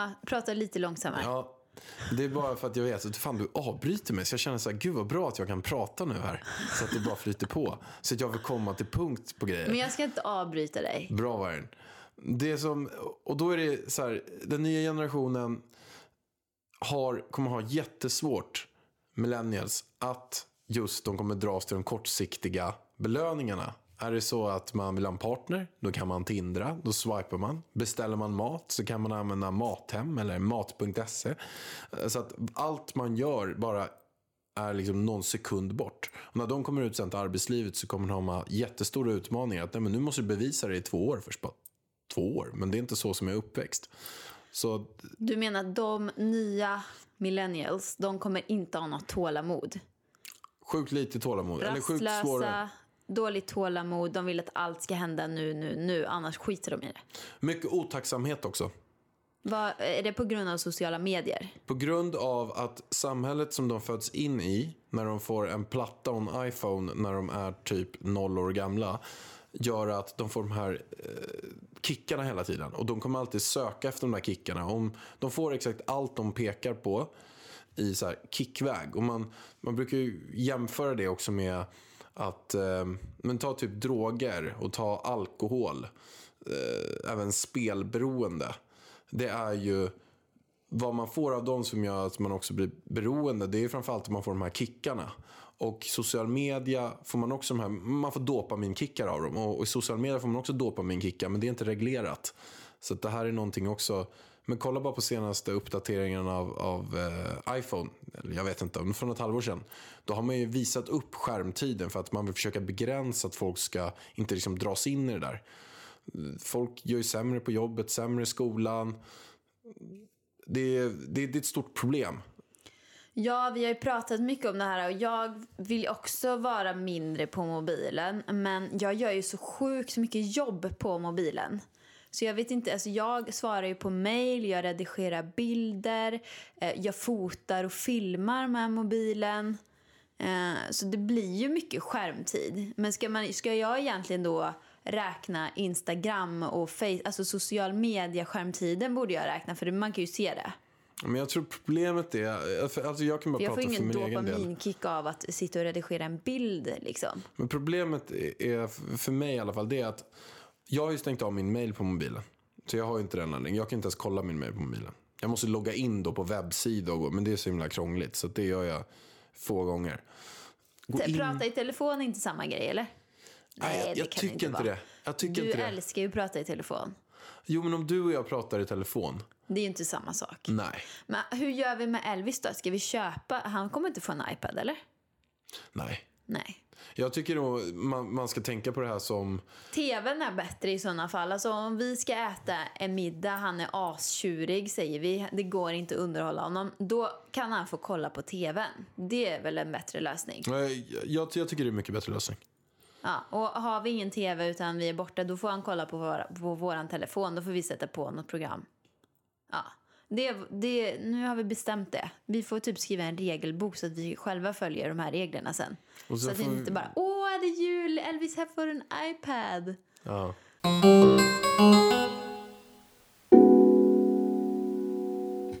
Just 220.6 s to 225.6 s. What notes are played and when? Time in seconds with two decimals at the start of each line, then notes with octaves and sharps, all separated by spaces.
220.64 F3
220.82 G3
221.02 C2
221.18 C5
221.43 C#5
221.58 G#3
221.72 G#4
221.91 B3
223.32 G#3 B3 C#4 D#4 F#4